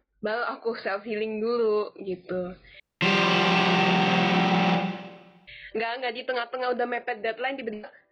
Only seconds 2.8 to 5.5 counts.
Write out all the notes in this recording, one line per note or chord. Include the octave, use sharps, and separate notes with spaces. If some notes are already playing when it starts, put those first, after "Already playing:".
F3 G3